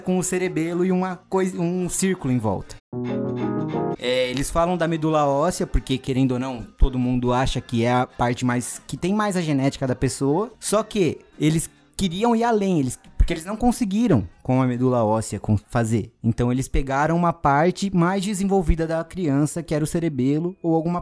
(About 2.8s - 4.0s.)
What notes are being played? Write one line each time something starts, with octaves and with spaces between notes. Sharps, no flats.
B2
G#3 C#4
B2
G#3 D#4 G#4
D#3
F#3 A#3 F4 G#4